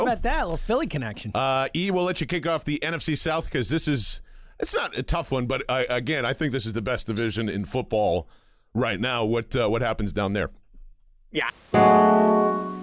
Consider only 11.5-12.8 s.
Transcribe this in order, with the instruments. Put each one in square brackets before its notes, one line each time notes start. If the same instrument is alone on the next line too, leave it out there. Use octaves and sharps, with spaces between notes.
[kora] F#3 B3 D4 [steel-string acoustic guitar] G#3 [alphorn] A3 [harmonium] F#4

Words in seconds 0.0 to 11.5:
go. about that? A little Philly connection. Uh, e, we'll let you kick off the NFC South because this is it's not a tough one, but I, again, I think this is the best division in football right now. What uh, what happens down there? Yeah,